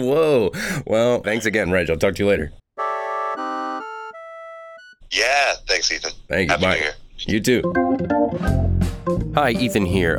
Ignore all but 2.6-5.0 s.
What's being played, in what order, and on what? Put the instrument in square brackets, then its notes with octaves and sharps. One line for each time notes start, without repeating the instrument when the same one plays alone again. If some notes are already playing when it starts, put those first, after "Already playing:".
[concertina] G4 A4 C#5 D5 E5
C4 D#4 G4 F#6
A4 F6
E5
F#6